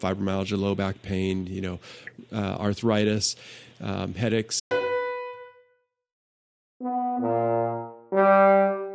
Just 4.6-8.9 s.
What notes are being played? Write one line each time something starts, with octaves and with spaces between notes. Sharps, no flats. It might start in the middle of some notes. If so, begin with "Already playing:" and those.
B4
B3
A#2
G3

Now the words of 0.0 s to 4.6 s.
fibromyalgia low back pain you know uh, arthritis um, headaches.